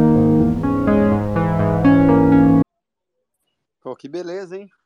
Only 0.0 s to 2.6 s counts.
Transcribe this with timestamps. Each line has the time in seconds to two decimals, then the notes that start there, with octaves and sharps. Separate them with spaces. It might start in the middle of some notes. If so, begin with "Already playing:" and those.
Already playing: D#3 A#3 D#4
0.16 G#2
0.40 E2
0.63 C#4
0.87 G#3
1.12 G#2
1.36 E3
1.59 G#2
1.85 C#4
2.09 A#3
2.32 C#4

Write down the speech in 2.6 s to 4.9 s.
Pô, que beleza, hein?